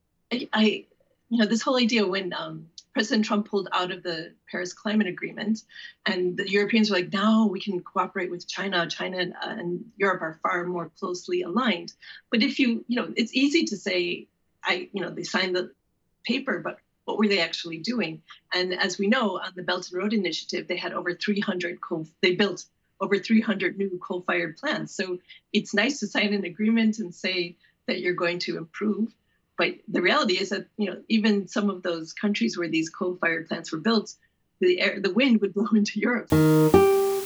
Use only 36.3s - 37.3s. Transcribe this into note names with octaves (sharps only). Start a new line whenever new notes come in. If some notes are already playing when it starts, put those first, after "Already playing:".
D#3
G4